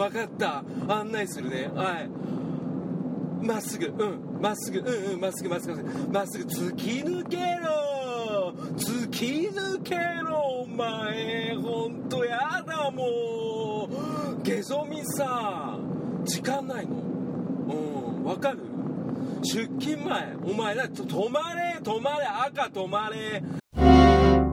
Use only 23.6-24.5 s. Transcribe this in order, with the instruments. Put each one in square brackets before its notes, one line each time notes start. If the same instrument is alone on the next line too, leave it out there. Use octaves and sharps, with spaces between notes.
[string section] D2 F3 G3 C4 F#4 F5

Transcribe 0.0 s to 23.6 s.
分かった。案内するね。はい。まっすぐ。うん。まっすぐうんうんまっすぐまっすぐまっすぐ突き抜けろ突き抜けろお前ほんとやだもうゲゾミさ時間ないのうんわかる？出勤前、お前だ、止まれ、止まれ、赤止まれ、